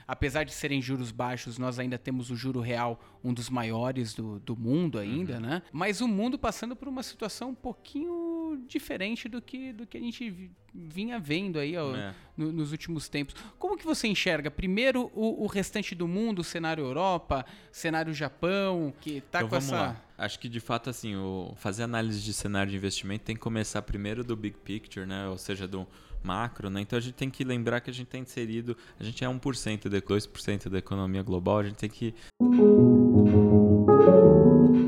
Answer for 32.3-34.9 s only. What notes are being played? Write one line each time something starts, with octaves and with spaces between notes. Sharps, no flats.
B3
G#3
B2
B2
G#2
G#2
G#2
G#2
C#3 G#4
A4
F#3 C#5
A4
D#2
B3
B3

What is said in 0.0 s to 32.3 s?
Apesar de serem juros baixos, nós ainda temos o juro real, um dos maiores do, do mundo ainda, uhum. né? Mas o mundo passando por uma situação um pouquinho diferente do que, do que a gente vinha vendo aí ó, é. no, nos últimos tempos. Como que você enxerga primeiro o, o, restante do mundo, o cenário Europa, cenário Japão, que tá então, com essa... Lá. Acho que de fato assim, o fazer análise de cenário de investimento tem que começar primeiro do big picture, né? Ou seja, do macro, né? Então a gente tem que lembrar que a gente está inserido, a gente é 1% de 2% da economia global, a gente tem que,